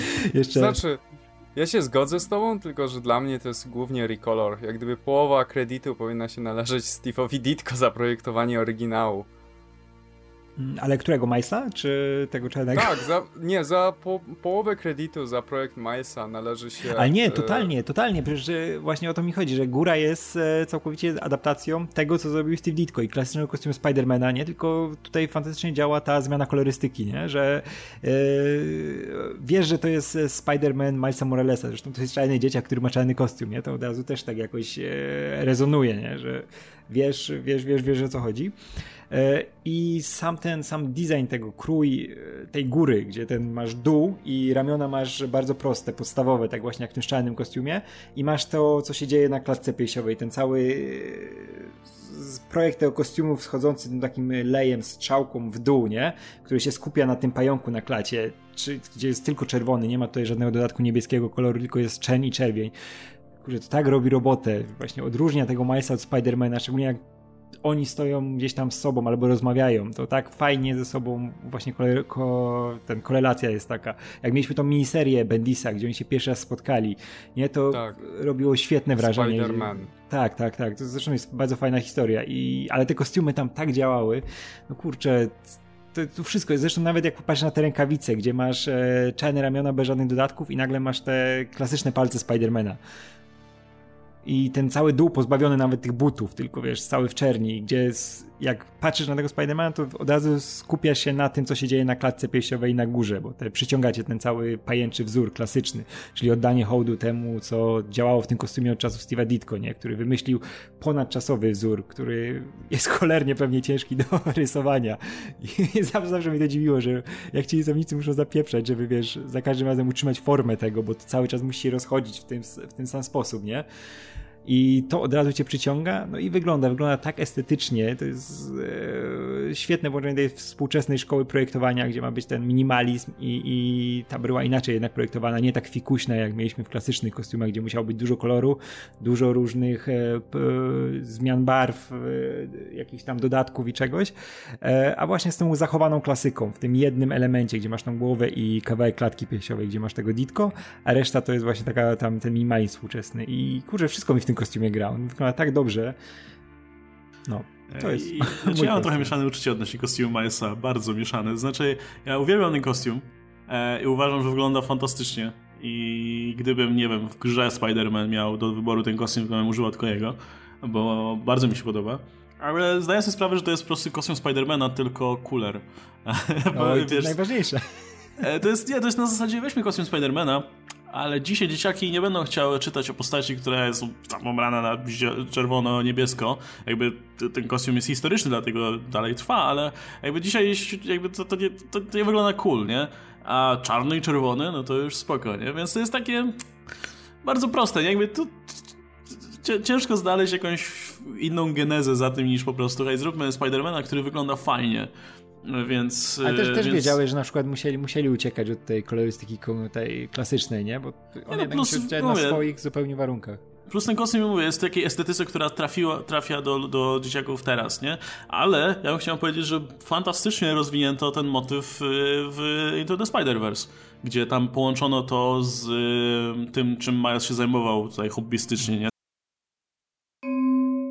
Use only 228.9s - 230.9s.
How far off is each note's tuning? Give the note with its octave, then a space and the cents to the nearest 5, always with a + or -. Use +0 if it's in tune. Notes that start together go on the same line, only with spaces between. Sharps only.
C4 -10 C#5 +0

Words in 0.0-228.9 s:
Jeszcze... Znaczy, ja się zgodzę z tobą, tylko że dla mnie to jest głównie recolor. Jak gdyby połowa kredytu powinna się należeć Steve'owi Ditko za projektowanie oryginału. Mm, ale którego Milesa, czy tego czarnego? Tak, za, nie, za po, połowę kredytu za projekt Milesa należy się... Ale nie, e, totalnie, totalnie, przecież właśnie o to mi chodzi, że Góra jest e, całkowicie adaptacją tego, co zrobił Steve Ditko i klasycznego kostiumu Spidermana, nie? Tylko tutaj fantastycznie działa ta zmiana kolorystyki, nie? Że yy, wiesz, że to jest Spider-Man Milesa Moralesa, zresztą to jest czarny dzieciak, który ma czarny kostium, nie? To od razu też tak jakoś rezonuje, nie? Że wiesz, wiesz, wiesz, wiesz, o co chodzi. E, I sam ten, sam design tego, krój e, tej góry, gdzie ten masz dół i ramiona masz bardzo proste, podstawowe, tak właśnie jak w tym szczelnym kostiumie i masz to, co się dzieje na klatce piersiowej, ten cały e, projekt tego kostiumu wschodzący tym takim lejem, strzałką w dół, nie? Który się skupia na tym pająku na klacie, czy, gdzie jest tylko czerwony, nie ma tutaj żadnego dodatku niebieskiego koloru, tylko jest czerń i czerwień. Kurczę, to tak robi robotę, właśnie odróżnia tego Milesa od Spidermana, szczególnie jak oni stoją gdzieś tam z sobą albo rozmawiają, to tak fajnie ze sobą właśnie kole, ko, ten korelacja jest taka. Jak mieliśmy tą miniserię Bendisa, gdzie oni się pierwszy raz spotkali, nie, to tak. robiło świetne wrażenie. Spider-Man. Tak, tak, tak. To zresztą jest bardzo fajna historia. I, ale te kostiumy tam tak działały, no kurczę, to, to, wszystko jest. Zresztą nawet jak popatrzysz na te rękawice, gdzie masz e, czarne ramiona bez żadnych dodatków i nagle masz te klasyczne palce Spidermana i ten cały dół pozbawiony nawet tych butów, tylko wiesz, cały w czerni, gdzie jak patrzysz na tego Spidermana, to od razu skupiasz się na tym, co się dzieje na klatce piersiowej na górze, bo te przyciągacie ten cały pajęczy wzór klasyczny, czyli oddanie hołdu temu, co działało w tym kostiumie od czasów Steve'a Ditko, nie? który wymyślił ponadczasowy wzór, który jest cholernie pewnie ciężki do rysowania. I zawsze, zawsze mnie to dziwiło, że jak ci rysownicy muszą zapieprzać, żeby wiesz, za każdym razem utrzymać formę tego, bo to cały czas musi się rozchodzić w tym, w ten sam sposób, nie? I to od razu cię przyciąga, no i wygląda, wygląda tak estetycznie, to jest e, świetne połączenie tej współczesnej szkoły projektowania, gdzie ma być ten minimalizm i, i ta była inaczej jednak projektowana, nie tak fikuśna, jak mieliśmy w klasycznych kostiumach, gdzie musiało być dużo koloru, dużo różnych e, p, zmian barw, e, jakichś tam dodatków i czegoś, e, a właśnie z tą zachowaną klasyką, w tym jednym elemencie, gdzie masz tą głowę i kawałek klatki piersiowej, gdzie masz tego ditko, a reszta to jest właśnie taka tam ten minimalizm współczesny. I kurczę, wszystko mi w tym kostiumie gra. On wygląda tak dobrze. No, to jest. I, znaczy, ja mam trochę mieszane uczucie odnośnie kostiumu Milesa, bardzo mieszane. Znaczy, ja uwielbiam ten kostium e, i uważam, że wygląda fantastycznie. I gdybym, nie wiem, w grze Spider-Man miał do wyboru ten kostium, to bym używał tylko jego, bo bardzo mi się podoba. Ale zdaję sobie sprawę, że to jest prosty kostium Spidermana, tylko cooler. No, bo, wiesz, to najważniejsze. E, to jest, nie, to jest na zasadzie weźmy kostium Spidermana, ale dzisiaj dzieciaki nie będą chciały czytać o postaci, która jest tam ubrana na czerwono-niebiesko. Jakby ten kostium jest historyczny, dlatego dalej trwa, ale jakby dzisiaj jakby to, to, nie, to, to nie wygląda cool, nie? A czarny i czerwony, no to już spoko, nie? Więc to jest takie bardzo proste, nie? Jakby tu ciężko znaleźć jakąś inną genezę za tym niż po prostu hej, zróbmy Spidermana, który wygląda fajnie. Więc, Ale też, też więc... wiedziałeś, że na przykład musieli, musieli uciekać od tej kolorystyki tej klasycznej, nie? Bo on no, jednak plus, się na swoich zupełnie warunkach. Plus ten kostium, mówię, jest takiej estetyce, która trafiła, trafia do, do dzieciaków teraz, nie? Ale ja bym chciał powiedzieć, że fantastycznie rozwinięto ten motyw w Into the Spider-Verse, gdzie tam połączono to z y, tym, czym Miles się zajmował tutaj hobbystycznie, nie?